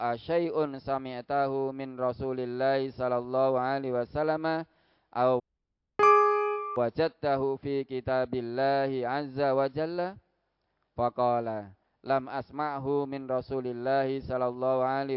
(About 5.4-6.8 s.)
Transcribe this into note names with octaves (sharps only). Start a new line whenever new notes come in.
G#4 D6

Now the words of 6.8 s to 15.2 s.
wajadtahu fi kitabillahi azza wa jalla? Faqala lam asma'hu min Rasulillah sallallahu alaihi